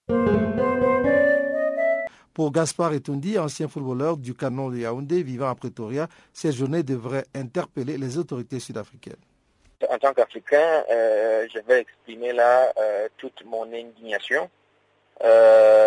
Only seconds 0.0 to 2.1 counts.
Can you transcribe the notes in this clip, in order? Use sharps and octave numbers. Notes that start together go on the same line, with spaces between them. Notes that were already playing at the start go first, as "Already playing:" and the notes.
A#3 C5
G#3
A3
B3 C5
B3 C5
C#4 D5
D#5
E5